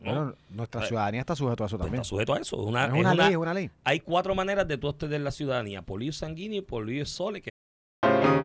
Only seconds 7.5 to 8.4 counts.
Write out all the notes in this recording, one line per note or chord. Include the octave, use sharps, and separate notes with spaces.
A2 C#3 F4 G4 C5
D#2 C#3 D#6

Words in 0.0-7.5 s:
¿no? Bueno, nuestra Eh, ciudadanía está sujeta a eso Pues también. está sujeto a eso. Es una, es es una una- ley, es una ley. Hay cuatro maneras de tú obtener la ciudadanía: por lío sanguíneo, por lío sole, que